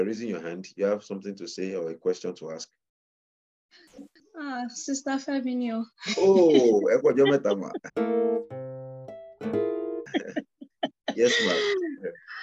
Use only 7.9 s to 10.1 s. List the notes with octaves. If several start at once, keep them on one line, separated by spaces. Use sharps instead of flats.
A3 A#3 E4 A4 A#4
C3
E5
D#2 E3 A3 A#3 A4 B4
E4 F4 G#4 A#4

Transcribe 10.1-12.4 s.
yes, ma'am.